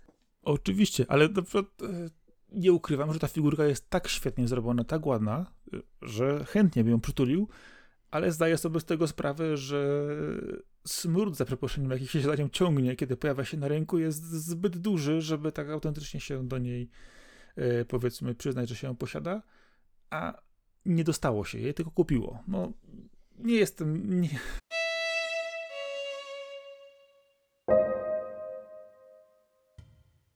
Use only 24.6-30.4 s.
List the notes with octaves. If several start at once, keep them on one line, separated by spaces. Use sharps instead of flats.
E5
C#5
C5 D#5